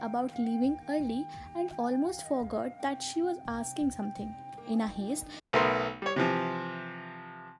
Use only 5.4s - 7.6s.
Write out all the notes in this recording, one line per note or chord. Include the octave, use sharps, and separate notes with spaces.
B1 A3 B3 A#4 C6
G3 C#5
C3 E3 F3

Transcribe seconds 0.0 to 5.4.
about leaving early and almost forgot that she was asking something. In a haste,